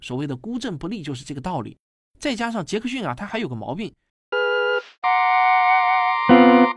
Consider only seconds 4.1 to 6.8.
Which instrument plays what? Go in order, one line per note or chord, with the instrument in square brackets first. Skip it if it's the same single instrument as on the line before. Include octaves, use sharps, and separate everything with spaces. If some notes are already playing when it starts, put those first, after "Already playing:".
[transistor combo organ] G#4 B4 F6
[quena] F#5 [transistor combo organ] A#5 C6 D6
[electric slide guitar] B3 C4 F4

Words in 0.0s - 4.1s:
所谓的孤证不立，就是这个道理。再加上杰克逊啊，他还有个毛病，